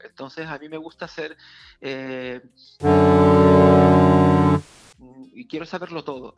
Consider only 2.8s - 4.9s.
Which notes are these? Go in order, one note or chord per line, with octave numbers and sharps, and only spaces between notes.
F#2 D3